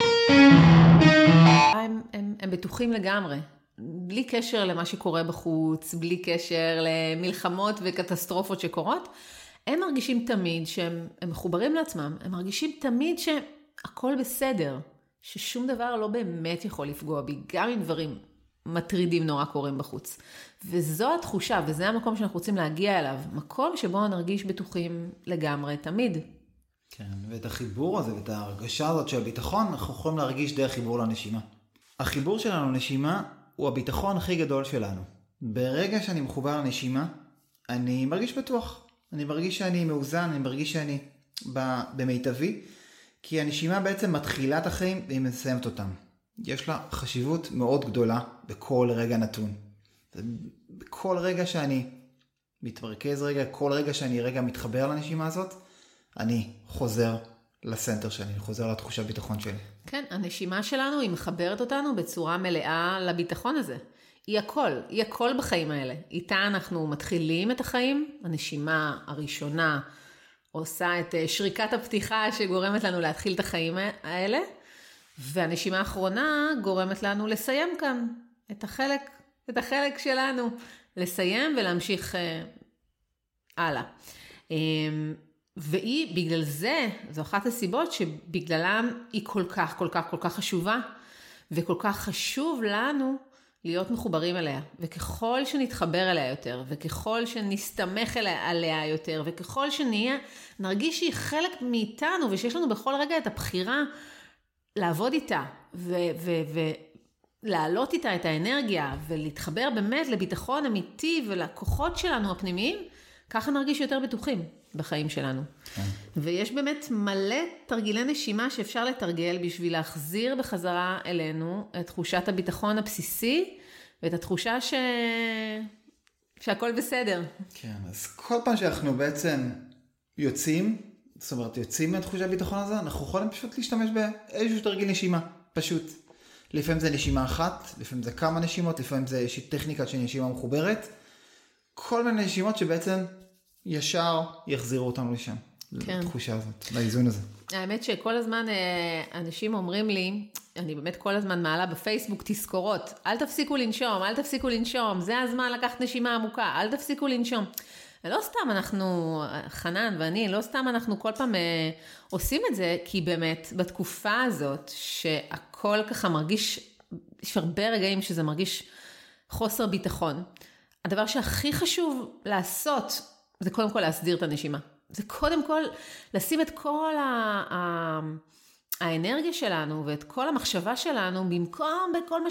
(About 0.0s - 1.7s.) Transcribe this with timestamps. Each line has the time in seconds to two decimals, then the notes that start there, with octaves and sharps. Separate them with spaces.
0.01 A#4
0.29 C#4
0.51 D2 E3
1.01 D#4
1.27 E3
1.46 F#5 A5